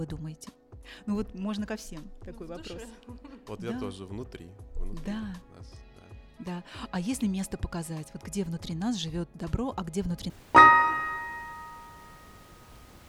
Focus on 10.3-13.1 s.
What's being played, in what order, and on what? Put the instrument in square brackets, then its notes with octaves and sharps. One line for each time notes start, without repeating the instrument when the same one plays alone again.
[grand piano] A#5 D#6 A#6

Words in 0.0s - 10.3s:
вы думаете? Ну вот можно ко всем такой вопрос. Вот Да. я тоже внутри. внутри Да. нас, да. А если место показать, вот где внутри нас живет добро, а где внутри